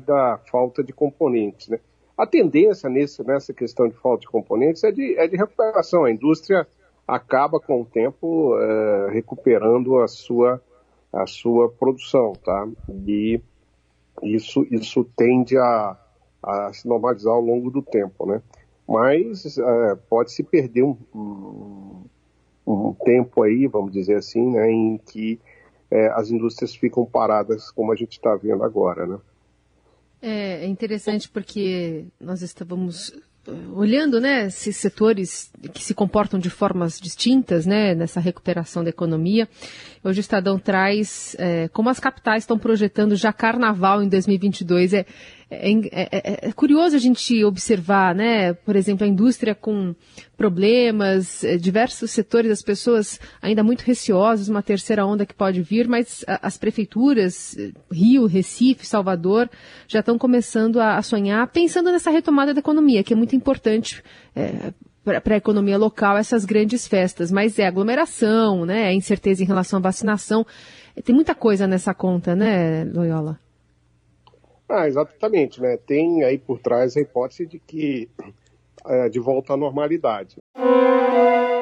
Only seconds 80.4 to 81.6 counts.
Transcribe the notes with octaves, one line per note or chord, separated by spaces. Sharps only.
B3 C4
B3 F5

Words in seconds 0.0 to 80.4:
da falta de componentes, né? A tendência nesse, nessa questão de falta de componentes é de, é de recuperação. A indústria acaba com o tempo é, recuperando a sua, a sua produção, tá? E isso, isso tende a, a se normalizar ao longo do tempo, né? mas uh, pode se perder um, um, um, tempo aí, vamos dizer assim, né, em que uh, as indústrias ficam paradas, como a gente está vendo agora, né? É, é interessante porque nós estávamos olhando, né, esses setores que se comportam de formas distintas, né, nessa recuperação da economia. Hoje o Estadão traz é, como as capitais estão projetando já carnaval em 2022. É, é, é, é, curioso a gente observar, né? Por exemplo, a indústria com problemas, é, diversos setores, as pessoas ainda muito receosas, uma terceira onda que pode vir, mas as prefeituras, Rio, Recife, Salvador, já estão começando a, sonhar, pensando nessa retomada da economia, que é muito importante é, para a economia local essas grandes festas, mas é aglomeração, né? É incerteza em relação à vacinação. Tem muita coisa nessa conta, né, Loyola? Ah, exatamente, né? Tem aí por trás a hipótese de que é, de volta à normalidade,